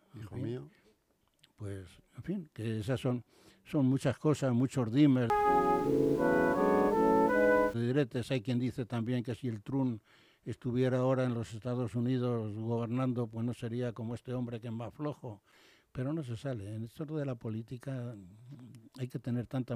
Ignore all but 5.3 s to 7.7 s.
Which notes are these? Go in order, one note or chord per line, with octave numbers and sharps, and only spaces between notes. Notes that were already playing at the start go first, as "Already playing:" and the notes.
Already playing: G#4
E2 C#3 F#3
D2 C#3 E3 A4
E2 C#3 F#3 A3 B4
F#2 D3 G#3 B3 D4 C#5
F#2 E3 A3 C#4 A4
G#2 G#3 D4 B4